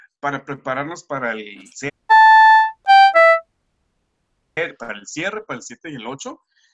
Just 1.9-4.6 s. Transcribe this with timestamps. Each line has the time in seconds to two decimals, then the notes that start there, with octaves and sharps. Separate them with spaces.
2.10 A5
2.88 G5
3.15 E5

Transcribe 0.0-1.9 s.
para prepararnos para el,